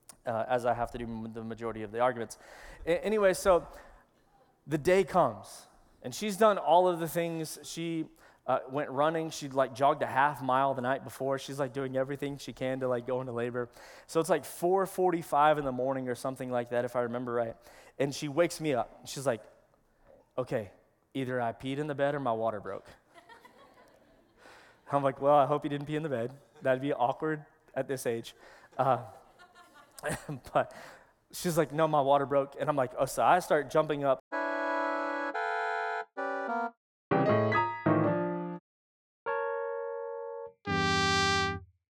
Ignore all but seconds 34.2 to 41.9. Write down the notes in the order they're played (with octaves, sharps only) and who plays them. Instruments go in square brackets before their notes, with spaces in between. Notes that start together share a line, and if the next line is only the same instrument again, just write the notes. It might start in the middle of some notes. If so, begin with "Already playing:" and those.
[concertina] D4 E4 B4 C#5 E5 G#5
A4 B4 F5 G5 G#5
C#4 G4 B4 D5
A#3 B3 A#4
[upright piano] C2 C#3 E3 C#4 G5
A2 G#4 D#5
A#5 D#6 G#6 B6
A2 D#3 E3 D#4 F4
F3 D4
[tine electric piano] A#4 C#5 A5
[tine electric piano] E2 G2 [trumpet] G4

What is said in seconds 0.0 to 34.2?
uh, as I have to do the majority of the arguments. A- anyway, so the day comes, and she's done all of the things. She uh, went running. She like jogged a half mile the night before. She's like doing everything she can to like go into labor. So it's like 4:45 in the morning or something like that, if I remember right. And she wakes me up. She's like, "Okay, either I peed in the bed or my water broke." I'm like, "Well, I hope you didn't pee in the bed. That'd be awkward at this age. Uh, but she's like, no, my water broke. And I'm like, oh, so I start jumping up.